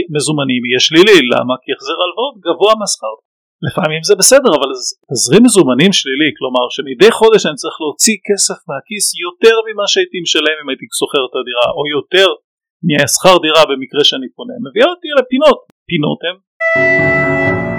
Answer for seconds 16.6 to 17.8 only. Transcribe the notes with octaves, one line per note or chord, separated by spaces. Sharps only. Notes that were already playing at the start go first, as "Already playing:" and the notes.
Already playing: E5
C#3 F#3
D2
C#3 F#3
A#1